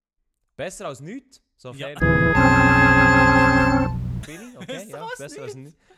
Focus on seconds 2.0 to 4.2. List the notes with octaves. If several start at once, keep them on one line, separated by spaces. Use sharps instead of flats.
D1 D#2 C3 E3 G#4
B1 F2 B2 C4 C#4 C5 A5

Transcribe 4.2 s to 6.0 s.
bin ich, okay? Besser ja, als besser als nichts.